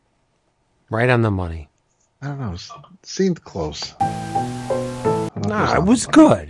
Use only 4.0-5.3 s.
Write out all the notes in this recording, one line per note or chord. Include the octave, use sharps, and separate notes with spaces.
A2 E3 G5
B2 G5
B2 C5
A2 E3 A4